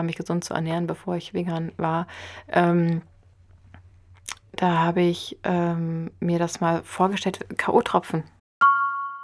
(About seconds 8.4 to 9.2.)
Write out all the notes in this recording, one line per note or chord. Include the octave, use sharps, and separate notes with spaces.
C#6 F6